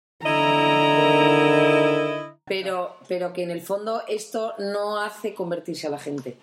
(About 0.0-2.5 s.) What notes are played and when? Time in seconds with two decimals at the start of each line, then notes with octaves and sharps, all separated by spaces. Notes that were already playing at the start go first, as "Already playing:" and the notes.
0.24 D3 E4 D#5 A#5
0.98 D#3